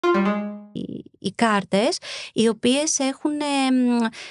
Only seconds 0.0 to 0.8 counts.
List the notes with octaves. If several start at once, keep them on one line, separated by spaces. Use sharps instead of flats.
F4
G3
G#3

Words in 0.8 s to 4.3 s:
οι κάρτες οι οποίες έχουν ε, μ,